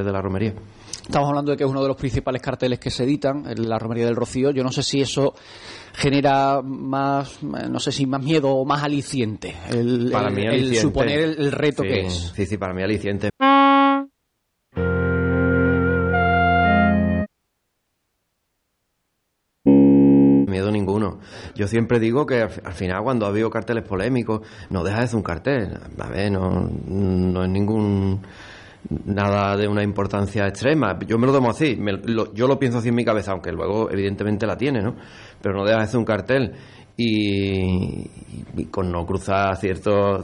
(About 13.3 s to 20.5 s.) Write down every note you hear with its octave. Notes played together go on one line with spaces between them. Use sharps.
C#4
F2 C3 A#4
F5
G#3 D#5
C#2